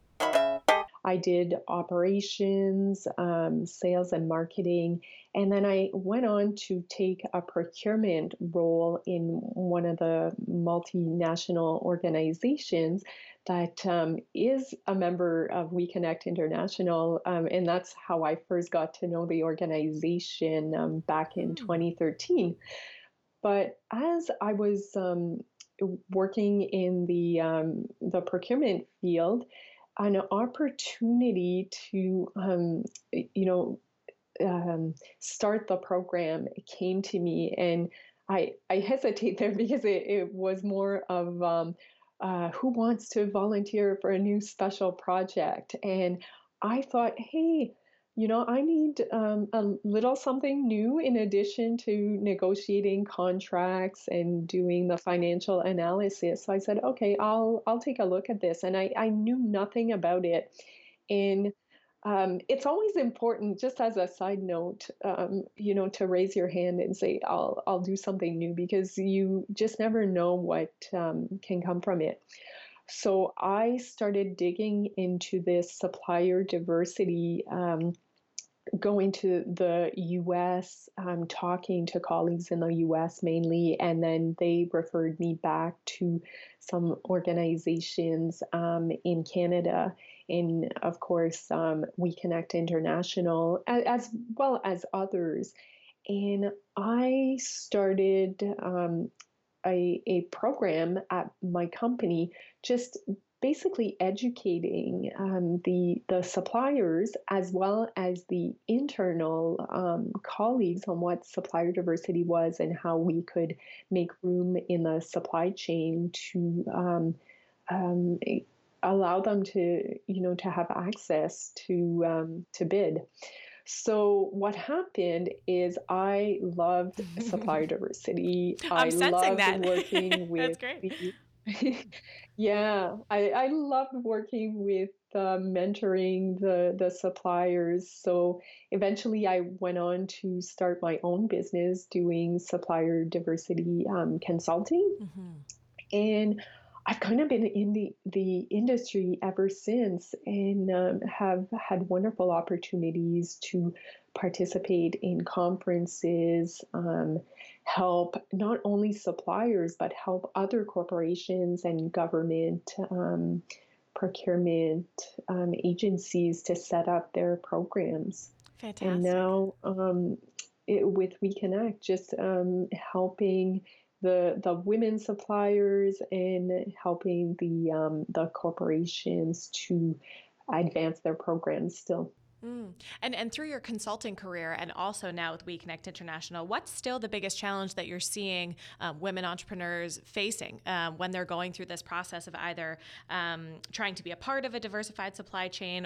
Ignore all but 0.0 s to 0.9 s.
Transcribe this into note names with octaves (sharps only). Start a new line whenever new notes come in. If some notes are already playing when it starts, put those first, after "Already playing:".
D#3 F#3 E5 B5
C#3 E5
G#3 G4 A4 D#5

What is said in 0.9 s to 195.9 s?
I did operations, um, sales, and marketing. And then I went on to take a procurement role in one of the multinational organizations that um, is a member of We Connect International. Um, and that's how I first got to know the organization um, back in mm. 2013. But as I was um, working in the um, the procurement field, an opportunity to um, you know um, start the program came to me, and I I hesitate there because it, it was more of um, uh, who wants to volunteer for a new special project, and I thought, hey you know, I need um, a little something new in addition to negotiating contracts and doing the financial analysis. So I said, okay, I'll I'll take a look at this, and I I knew nothing about it, and um, it's always important, just as a side note, um, you know, to raise your hand and say, I'll I'll do something new because you just never know what um, can come from it. So I started digging into this supplier diversity. Um, going to the US, um, talking to colleagues in the US mainly, and then they referred me back to some organizations um, in Canada. And of course, um, We Connect International, as, as, well as others. And I started um, a, a program at my company just basically educating um, the the suppliers as well as the internal um, colleagues on what supplier diversity was and how we could make room in the supply chain to um, um allow them to you know to have access to um, to bid. So what happened is I loved supplier diversity. I'm I sensing loved that. working with That's great. the yeah, I, I loved working with uh, mentoring the the suppliers. So eventually, I went on to start my own business doing supplier diversity um, consulting, mm-hmm. and I've kind of been in the, the industry ever since and um, have had wonderful opportunities to participate in conferences, um, help not only suppliers, but help other corporations and government um, procurement um, agencies to set up their programs. Fantastic. And now um, it, with We Connect, just um, helping the the women suppliers and helping the um, the corporations to advance their programs still. Mm. And and through your consulting career, and also now with We Connect International, what's still the biggest challenge that you're seeing um, women entrepreneurs facing um, when they're going through this process of either um, trying to be a part of a diversified supply chain